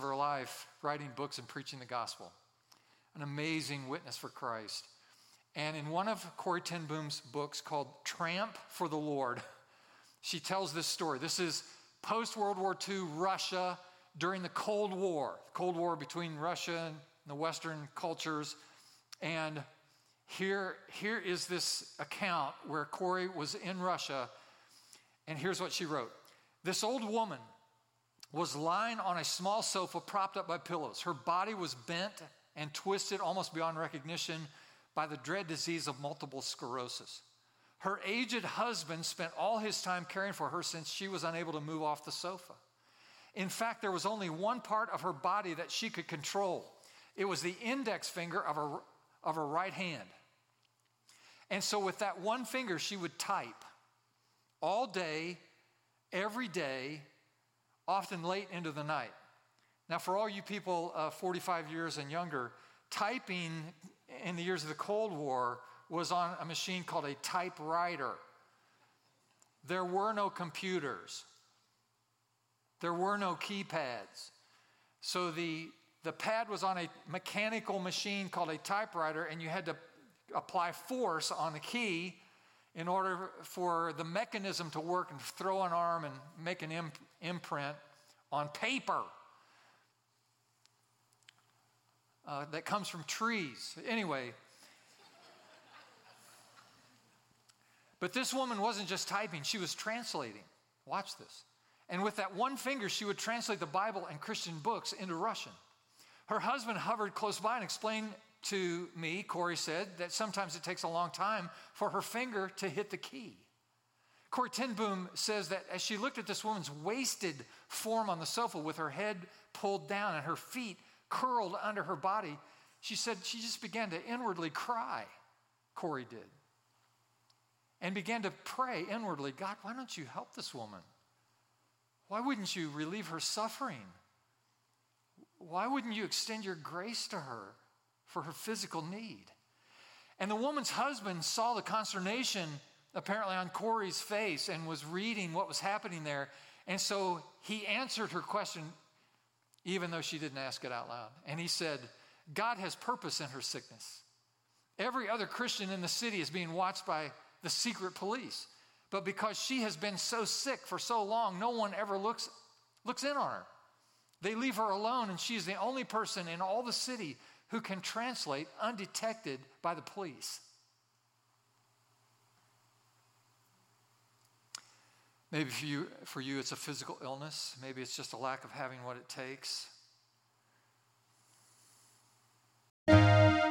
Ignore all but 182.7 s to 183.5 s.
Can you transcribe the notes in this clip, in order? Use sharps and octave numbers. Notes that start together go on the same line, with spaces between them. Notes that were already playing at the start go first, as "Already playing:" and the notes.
G#2 D#4 D#5 F5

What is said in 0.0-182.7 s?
her life writing books and preaching the gospel. An amazing witness for Christ. And in one of Corrie ten Boom's books called Tramp for the Lord, she tells this story. This is post World War II Russia during the Cold War, the Cold War between Russia and the Western cultures. And here, here is this account where Corrie was in Russia, and here's what she wrote This old woman was lying on a small sofa propped up by pillows. Her body was bent and twisted almost beyond recognition by the dread disease of multiple sclerosis. Her aged husband spent all his time caring for her since she was unable to move off the sofa. In fact, there was only one part of her body that she could control it was the index finger of her, of her right hand. And so, with that one finger, she would type all day, every day, often late into the night. Now, for all you people uh, 45 years and younger, typing in the years of the Cold War was on a machine called a typewriter. There were no computers, there were no keypads. So the, the pad was on a mechanical machine called a typewriter, and you had to apply force on the key in order for the mechanism to work and throw an arm and make an imprint on paper uh, that comes from trees. Anyway, but this woman wasn't just typing, she was translating. Watch this. And with that one finger, she would translate the Bible and Christian books into Russian. Her husband hovered close by and explained to me, Corrie said, that sometimes it takes a long time for her finger to hit the key. Corrie ten Boom says that as she looked at this woman's wasted form on the sofa with her head pulled down and her feet curled under her body, she said she just began to inwardly cry. Corrie did. And began to pray inwardly God, why don't you help this woman? Why wouldn't you relieve her suffering? Why wouldn't you extend your grace to her? for her physical need. And the woman's husband saw the consternation apparently on Corrie's face and was reading what was happening there. And so he answered her question, even though she didn't ask it out loud. And he said, God has purpose in her sickness. Every other Christian in the city is being watched by the secret police. But because she has been so sick for so long, no one ever looks, looks in on her. They leave her alone, and she's the only person in all the city who can translate undetected by the police. Maybe for you, for you, it's a physical illness. Maybe it's just a lack of having what it takes.